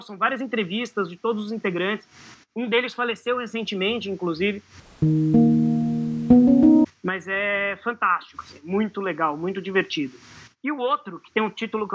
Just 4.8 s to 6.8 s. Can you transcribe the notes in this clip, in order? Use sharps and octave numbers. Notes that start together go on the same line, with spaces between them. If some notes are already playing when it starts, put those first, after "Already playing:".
D#3
A#3
B3
C#4
D#4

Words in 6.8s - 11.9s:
mas é fantástico, assim, muito legal, muito divertido. E o outro, que tem um título que